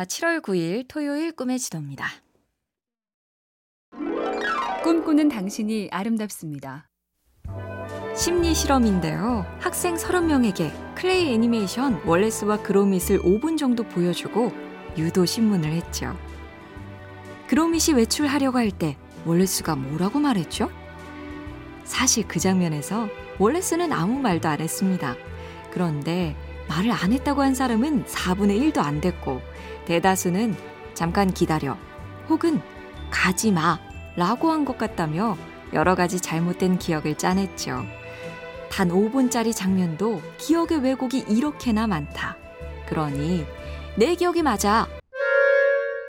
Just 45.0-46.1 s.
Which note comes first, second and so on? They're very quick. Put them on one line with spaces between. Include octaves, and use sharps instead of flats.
C5 C#5 A#4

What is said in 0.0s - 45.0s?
7월 9일 토요일 꿈의 지도입니다. 꿈꾸는 당신이 아름답습니다. 심리 실험인데요. 학생 30명에게 클레이 애니메이션 월레스와 그로밋을 5분 정도 보여주고 유도 신문을 했죠. 그로밋이 외출하려고 할 때 월레스가 뭐라고 말했죠? 사실 그 장면에서 월레스는 아무 말도 안 했습니다. 그런데 말을 안 했다고 한 사람은 4분의 1도 안 됐고 대다수는 잠깐 기다려 혹은 가지 마 라고 한 것 같다며 여러 가지 잘못된 기억을 짜냈죠. 단 5분짜리 장면도 기억의 왜곡이 이렇게나 많다. 그러니 내 기억이 맞아.